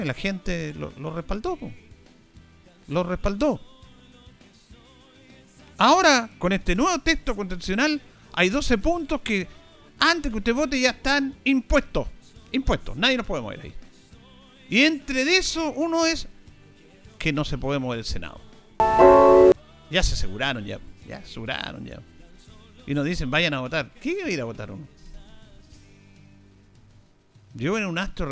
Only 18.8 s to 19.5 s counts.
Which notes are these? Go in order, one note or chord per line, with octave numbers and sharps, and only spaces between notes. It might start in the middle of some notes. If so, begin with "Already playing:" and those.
Already playing: A3 A4
C#4 F#4 C5 E5